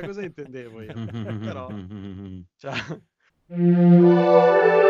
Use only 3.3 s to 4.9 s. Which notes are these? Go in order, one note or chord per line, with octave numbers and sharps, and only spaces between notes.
F3
B4 D5 F#5 A5
G4 A4 D5 A5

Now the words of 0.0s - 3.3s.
cosa intendevo io. però, ciao.